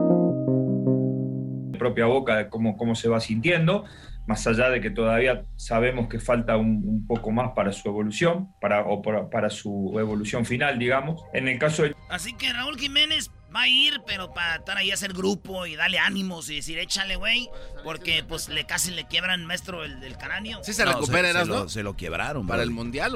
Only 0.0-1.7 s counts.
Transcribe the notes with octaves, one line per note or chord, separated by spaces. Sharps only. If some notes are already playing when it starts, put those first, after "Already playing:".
Already playing: F3 A#3 C4 C#4 D#4 F4 A#4 D#5
F3
C3
C3
G3
C3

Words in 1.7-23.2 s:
propia boca cómo, cómo se va sintiendo más allá de que todavía sabemos que falta un, un poco más para su evolución, para, o para, para su evolución final, digamos. En el caso de Así que Raúl Jiménez va a ir, pero para estar ahí a hacer grupo y darle ánimos y decir, échale, güey, porque pues le casi le quiebran, maestro, el, el cráneo. ¿Sí se No, recupera, se, lo, no? se lo quebraron. ¿Para el mundial